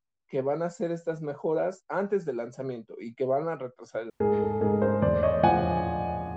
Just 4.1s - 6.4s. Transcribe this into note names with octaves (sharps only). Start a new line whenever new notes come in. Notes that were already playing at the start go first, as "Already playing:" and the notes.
G#2 G#4 A#4
A4
G#2 G#4 A#4
A#4 C5
E2 C5 D5
C#5 D#5
F3 F#5 G#5